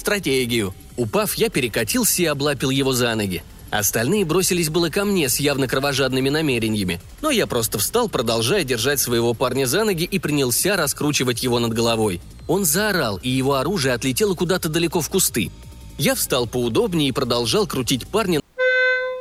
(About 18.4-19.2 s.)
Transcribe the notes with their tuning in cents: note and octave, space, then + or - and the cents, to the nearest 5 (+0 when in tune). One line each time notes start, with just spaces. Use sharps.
C5 -45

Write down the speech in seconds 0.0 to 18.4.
стратегию. Упав, я перекатился и облапил его за ноги. Остальные бросились было ко мне с явно кровожадными намерениями, но я просто встал, продолжая держать своего парня за ноги и принялся раскручивать его над головой. Он заорал, и его оружие отлетело куда-то далеко в кусты. Я встал поудобнее и продолжал крутить парня,